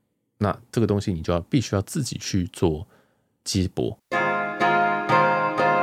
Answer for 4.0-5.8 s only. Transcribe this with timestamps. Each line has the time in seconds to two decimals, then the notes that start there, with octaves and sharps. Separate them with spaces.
4.12 D#3 G#3 F4 C5
4.60 D#3 G#3 F4 C5
5.09 D#3 G#3 F4 C5
5.58 D#3 G#3 F4 C5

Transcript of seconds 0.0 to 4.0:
那这个东西你就要必须要自己去做接驳。